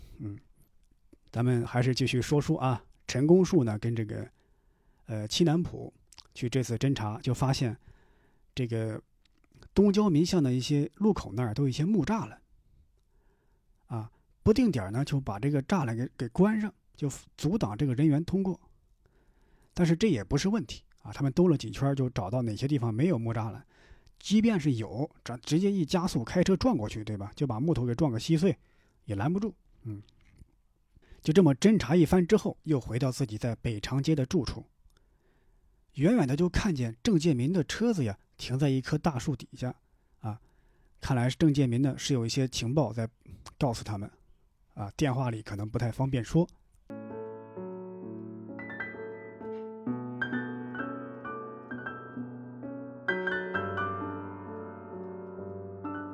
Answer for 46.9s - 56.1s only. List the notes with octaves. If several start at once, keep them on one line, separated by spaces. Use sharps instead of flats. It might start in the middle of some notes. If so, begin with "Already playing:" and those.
Already playing: A2 C#4
A3
F#3
A2
C#4
B6
A6
G6 B6
A3
A3
B2
G6
B2 F#6 A6
F#6
C#4 E6 G6
A3 D6 F#6
B2 G6
F#6
E6 G6
B2
C#4
F#3 G6 B6
G6
F#6 A6
G2 E6 G6
D6 F#6
D4
A3
F#3
G2
D4 E6
F#6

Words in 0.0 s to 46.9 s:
嗯，咱们还是继续说书啊。陈公树呢，跟这个呃七南浦去这次侦查，就发现这个东郊民巷的一些路口那儿都有一些木栅栏，不定点呢就把这个栅栏给给关上，就阻挡这个人员通过。但是这也不是问题啊，他们兜了几圈就找到哪些地方没有木栅栏。即便是有，这直接一加速开车撞过去，对吧？就把木头给撞个稀碎，也拦不住。嗯，就这么侦查一番之后，又回到自己在北长街的住处。远远的就看见郑介民的车子呀，停在一棵大树底下。啊，看来是郑介民呢是有一些情报在告诉他们。啊，电话里可能不太方便说。